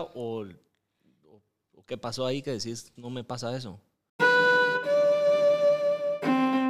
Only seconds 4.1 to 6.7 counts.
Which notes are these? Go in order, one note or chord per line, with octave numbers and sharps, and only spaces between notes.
B4
D5
C4